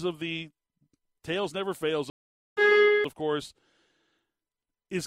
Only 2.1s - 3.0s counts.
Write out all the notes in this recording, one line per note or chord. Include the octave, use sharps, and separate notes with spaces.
G#4